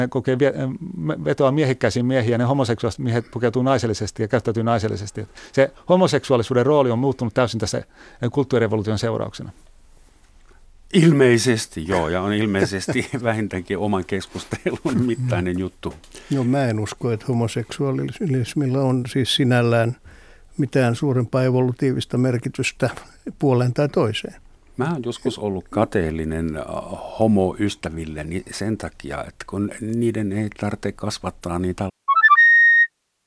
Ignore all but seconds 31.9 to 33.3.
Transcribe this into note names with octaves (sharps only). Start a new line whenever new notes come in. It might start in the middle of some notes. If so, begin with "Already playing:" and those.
C#6
E6
A6
D6
A#6